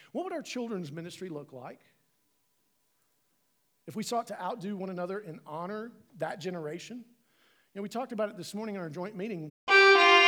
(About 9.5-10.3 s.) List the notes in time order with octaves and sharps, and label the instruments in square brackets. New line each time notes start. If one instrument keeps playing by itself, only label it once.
[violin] G4
F4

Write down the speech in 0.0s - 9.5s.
What would our children's ministry look like? If we sought to outdo one another and honor that generation, you know, we talked about it this morning in our joint meeting.